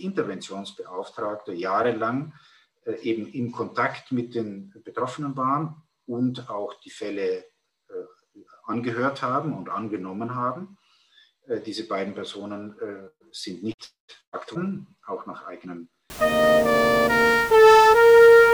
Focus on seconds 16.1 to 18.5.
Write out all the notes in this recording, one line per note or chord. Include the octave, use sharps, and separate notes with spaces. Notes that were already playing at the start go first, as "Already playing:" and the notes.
D2 C3 D#3 A#3 D#5
D5
A#4
A4
A#4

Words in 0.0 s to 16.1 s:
Interventionsbeauftragte jahrelang eben im Kontakt mit den Betroffenen waren und auch die Fälle angehört haben und angenommen haben. Äh, diese beiden Personen äh, sind nicht aktuell, auch nach eigenem